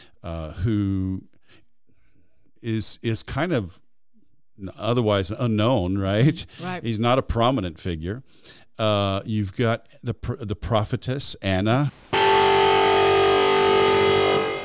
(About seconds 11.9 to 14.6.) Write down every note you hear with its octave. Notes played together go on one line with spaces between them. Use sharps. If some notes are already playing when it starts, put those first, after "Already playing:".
G4 A4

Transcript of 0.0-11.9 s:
uh, who is is kind of otherwise unknown, right? Right. He's not a prominent figure. Uh, you've got the the prophetess Anna.